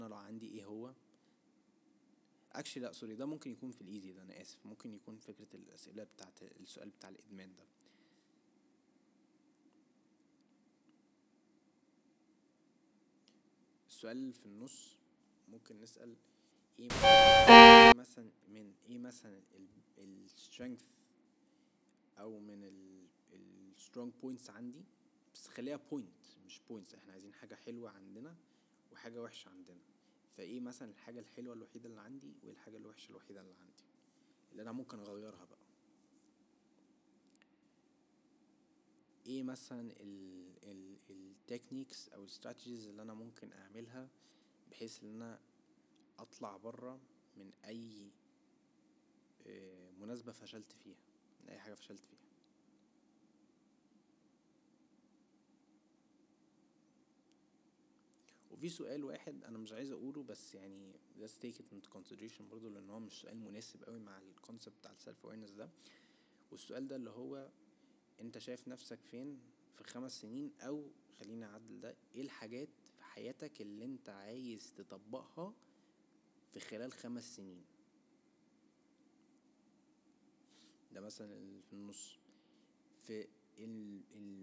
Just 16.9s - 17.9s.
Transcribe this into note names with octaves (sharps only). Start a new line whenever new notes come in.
C#5 G5
A#3 G4